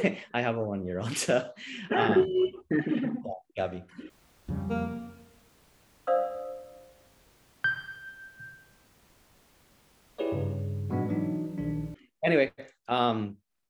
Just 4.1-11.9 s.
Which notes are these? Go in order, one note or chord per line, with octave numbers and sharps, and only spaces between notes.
F2 C#3 G3
A#3
D4 C5 D5 F5 D#6 E6
G6
E4 G4 G#4 B4 C#5 D5
G2 C#3
G#2 B2 F#3 G#3 B3 D4
E3 F#3 D4 D#4
A#1 D#3 D4